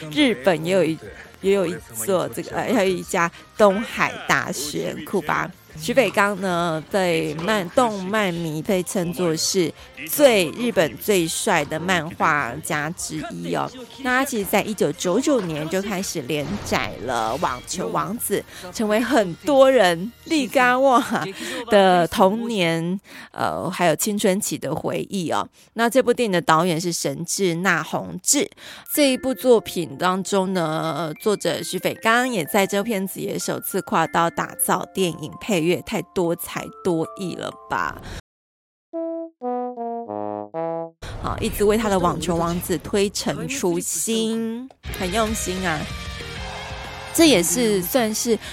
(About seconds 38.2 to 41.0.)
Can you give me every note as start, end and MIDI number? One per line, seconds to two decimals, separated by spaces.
38.94 39.24 64
39.43 39.71 59
39.77 40.02 58
40.07 40.42 44
40.55 40.83 52